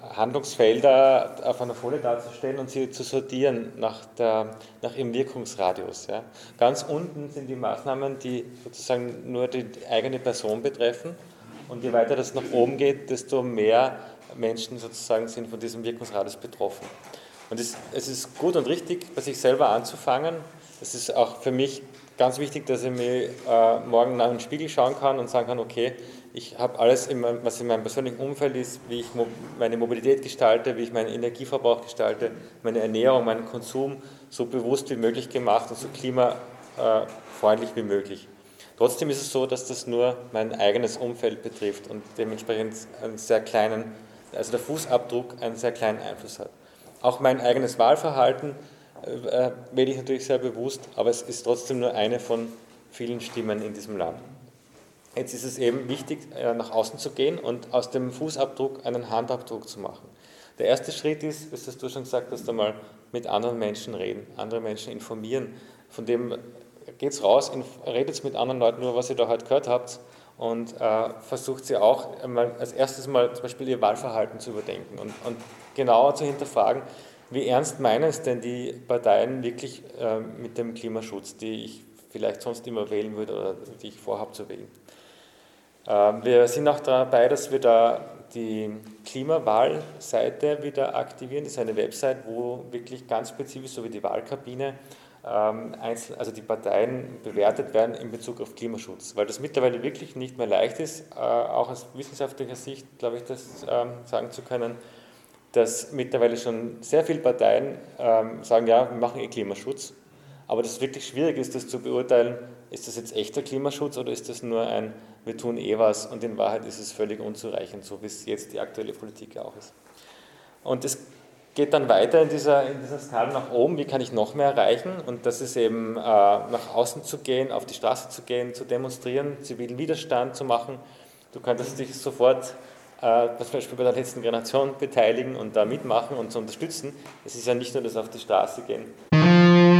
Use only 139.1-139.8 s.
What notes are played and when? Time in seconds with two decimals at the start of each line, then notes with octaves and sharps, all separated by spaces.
139.13 D#3
139.22 F3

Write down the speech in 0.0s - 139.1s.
Handlungsfelder auf einer Folie darzustellen und sie zu sortieren nach, der, nach ihrem Wirkungsradius. Ja. Ganz unten sind die Maßnahmen, die sozusagen nur die eigene Person betreffen. Und je weiter das nach oben geht, desto mehr Menschen sozusagen sind von diesem Wirkungsradius betroffen. Und es, es ist gut und richtig, bei sich selber anzufangen. Es ist auch für mich ganz wichtig, dass ich mir äh, morgen nach den Spiegel schauen kann und sagen kann, okay, ich habe alles, in meinem, was in meinem persönlichen Umfeld ist, wie ich mo meine Mobilität gestalte, wie ich meinen Energieverbrauch gestalte, meine Ernährung, meinen Konsum so bewusst wie möglich gemacht und so klimafreundlich wie möglich. Trotzdem ist es so, dass das nur mein eigenes Umfeld betrifft und dementsprechend einen sehr kleinen, also der Fußabdruck einen sehr kleinen Einfluss hat. Auch mein eigenes Wahlverhalten äh, wähle ich natürlich sehr bewusst, aber es ist trotzdem nur eine von vielen Stimmen in diesem Land. Jetzt ist es eben wichtig, äh, nach außen zu gehen und aus dem Fußabdruck einen Handabdruck zu machen. Der erste Schritt ist, was du schon gesagt hast, einmal mit anderen Menschen reden, andere Menschen informieren. Von dem geht's raus, redet mit anderen Leuten über, was ihr da heute gehört habt und äh, versucht sie auch als erstes mal zum Beispiel ihr Wahlverhalten zu überdenken und, und genauer zu hinterfragen, wie ernst meinen es denn die Parteien wirklich äh, mit dem Klimaschutz, die ich vielleicht sonst immer wählen würde oder die ich vorhabe zu wählen. Äh, wir sind auch dabei, dass wir da die Klimawahlseite wieder aktivieren. Das ist eine Website, wo wirklich ganz spezifisch, so wie die Wahlkabine, also die Parteien bewertet werden in Bezug auf Klimaschutz, weil das mittlerweile wirklich nicht mehr leicht ist, äh, auch aus wissenschaftlicher Sicht, glaube ich, das ähm, sagen zu können, dass mittlerweile schon sehr viele Parteien ähm, sagen, ja, wir machen eh Klimaschutz, aber das wirklich schwierig ist, das zu beurteilen, ist das jetzt echter Klimaschutz oder ist das nur ein, wir tun eh was und in Wahrheit ist es völlig unzureichend, so wie es jetzt die aktuelle Politik auch ist. Und es geht dann weiter in dieser, in dieser Skala nach oben, wie kann ich noch mehr erreichen? Und das ist eben äh, nach außen zu gehen, auf die Straße zu gehen, zu demonstrieren, zivilen Widerstand zu machen. Du könntest dich sofort äh, zum Beispiel bei der letzten Generation beteiligen und da mitmachen und zu unterstützen. Es ist ja nicht nur das auf die Straße gehen,